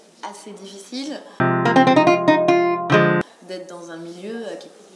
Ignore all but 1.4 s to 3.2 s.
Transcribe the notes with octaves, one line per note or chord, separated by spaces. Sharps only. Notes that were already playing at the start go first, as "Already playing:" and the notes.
Already playing: C3 F3 G#3
A#3
C4
C4
D#4
F4
D#4
F4
D3 F3 G#3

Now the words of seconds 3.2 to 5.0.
d'être dans un milieu qui